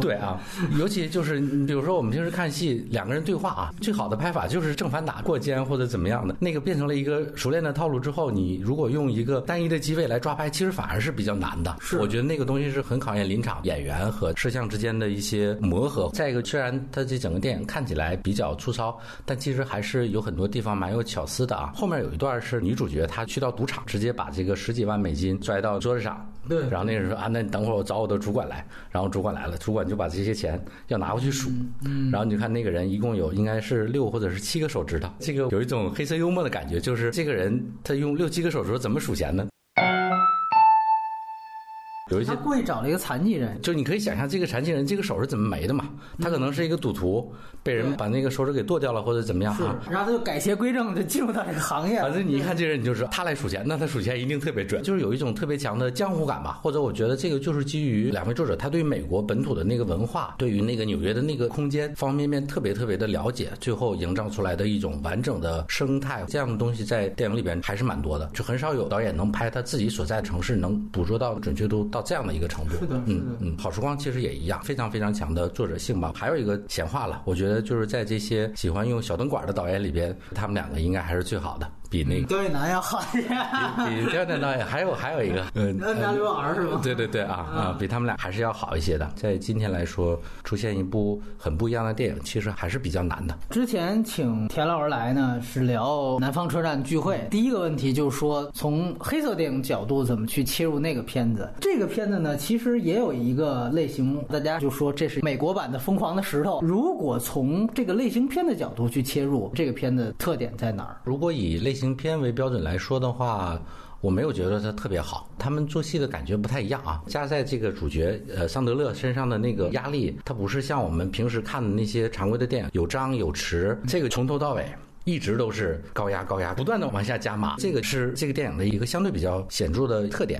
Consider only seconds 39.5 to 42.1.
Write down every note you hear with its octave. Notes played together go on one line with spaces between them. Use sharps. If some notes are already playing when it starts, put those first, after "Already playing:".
F#3 F5 F#5
E6
A5